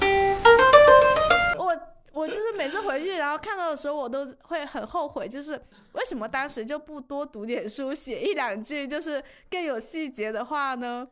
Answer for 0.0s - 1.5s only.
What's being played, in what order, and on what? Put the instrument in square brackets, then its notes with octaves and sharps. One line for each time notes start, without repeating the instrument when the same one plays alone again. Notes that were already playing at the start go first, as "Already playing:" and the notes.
[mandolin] G4
A#4
C5
D5
C5
C5
D#5
F5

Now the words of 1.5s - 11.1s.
我我就是每次回去，然后看到的时候，我都会很后悔，就是为什么当时就不多读点书，写一两句就是更有细节的话呢？